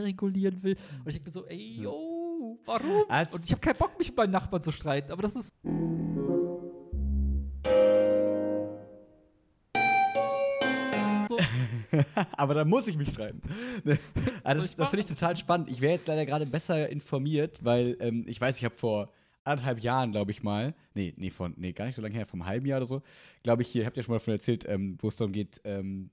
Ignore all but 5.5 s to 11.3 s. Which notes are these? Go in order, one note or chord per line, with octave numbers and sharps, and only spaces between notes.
E1
E3
E1
C#3
F3
C#2
G#2 F3 G3 A#3 C4 D#4
G5
C#5
C4
G#3